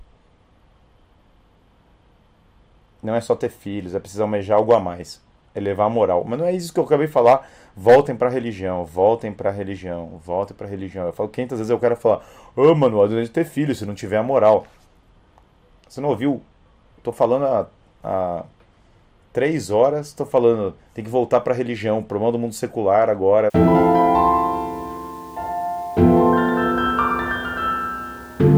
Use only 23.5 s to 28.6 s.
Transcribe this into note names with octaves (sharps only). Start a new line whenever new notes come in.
F3 C4 E4 A4 E5 G5
B5
F5 A5
G5 B5
A5 C6
F5 A5
F3 B3 F4 A4 E5 G5
A5 C6
G6
F6 A6
A6
E6 G6
E6 G6
D6 F6
A6
G6
F6
E6 G6
D3 G3 C4 F4 A4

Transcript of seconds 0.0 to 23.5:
Não é só ter filhos, é preciso almejar algo a mais. Elevar a moral. Mas não é isso que eu acabei de falar. Voltem para a religião, voltem para a religião, voltem para a religião. Eu falo 500 vezes eu quero falar, ô oh, mano, de ter filho se não tiver a moral. Você não ouviu? Estou falando há, há três horas, estou falando, tem que voltar para a religião, para o mundo secular agora,